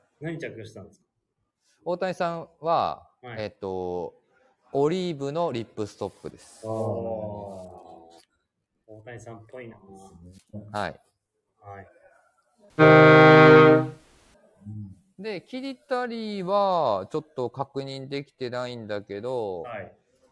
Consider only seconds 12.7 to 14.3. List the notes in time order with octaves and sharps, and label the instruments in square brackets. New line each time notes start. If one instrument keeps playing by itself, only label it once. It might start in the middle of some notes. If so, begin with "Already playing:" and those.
[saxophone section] C3 D#3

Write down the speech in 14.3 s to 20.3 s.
で、キリタリーは、ちょっと確認できてないんだけど、はい。